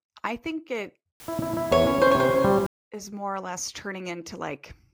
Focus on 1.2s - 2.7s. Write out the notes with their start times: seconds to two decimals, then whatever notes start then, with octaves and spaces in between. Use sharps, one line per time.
1.28 E4
1.42 E4
1.57 E4
1.72 E2 C#5
1.87 C#4
2.02 C#4 C5
2.11 C#5
2.15 C3 C5
2.30 C#4
2.44 G3